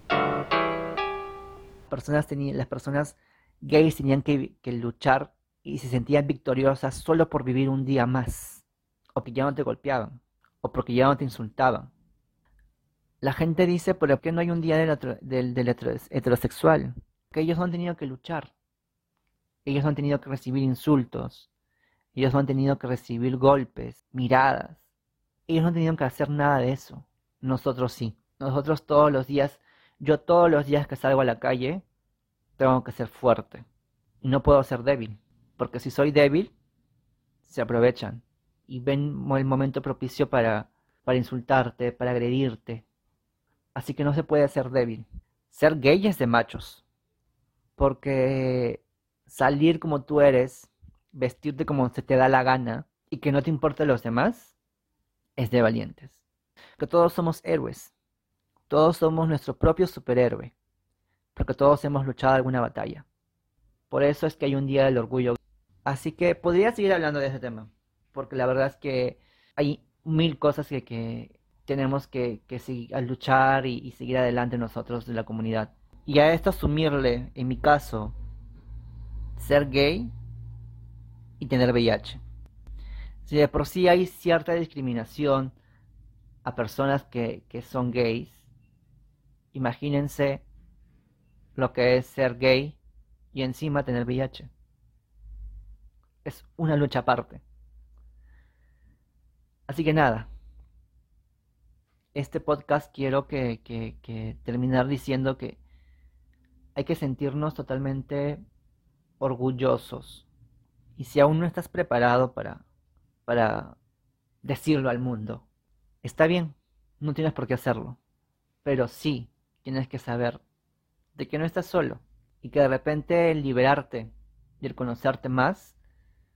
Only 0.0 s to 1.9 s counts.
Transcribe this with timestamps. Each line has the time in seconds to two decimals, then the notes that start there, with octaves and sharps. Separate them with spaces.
0.10 C#2 F#2 D3 F#4 E5 F5
0.51 E3 G3 E4 G#4 C#5
0.97 G4 G#5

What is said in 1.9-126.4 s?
personas, las personas gays tenían que, luchar y se sentían victoriosas solo por vivir un día más, o que ya no te golpeaban, o porque ya no te insultaban, la gente dice, ¿por qué no hay un día del, heterosexual? Que ellos no han tenido que luchar. Ellos han tenido que recibir insultos. Ellos han tenido que recibir golpes, miradas. Ellos no han tenido que hacer nada de eso. Nosotros sí. Nosotros todos los días, yo todos los días que salgo a la calle, tengo que ser fuerte. Y no puedo ser débil. Porque si soy débil, se aprovechan. Y ven el momento propicio para, para insultarte, para agredirte, Así que no se puede ser débil. Ser gay es de machos. Porque salir como tú eres, vestirte como se te da la gana y que no te importen los demás, es de valientes. Que todos somos héroes. Todos somos nuestro propio superhéroe. Porque todos hemos luchado alguna batalla. Por eso es que hay un día del orgullo. Así que podría seguir hablando de ese tema. Porque la verdad es que hay mil cosas que, que tenemos que, seguir, a luchar y, seguir adelante nosotros de la comunidad. Y a esto asumirle, en mi caso, ser gay y tener VIH. Si de por sí hay cierta discriminación a personas que, que son gays, imagínense lo que es ser gay y encima tener VIH. Es una lucha aparte. Así que nada, este podcast quiero que, terminar diciendo que hay que sentirnos totalmente orgullosos. Y si aún no estás preparado para, para decirlo al mundo, está bien, no tienes por qué hacerlo. Pero sí tienes que saber de que no estás solo y que de repente el liberarte y el conocerte más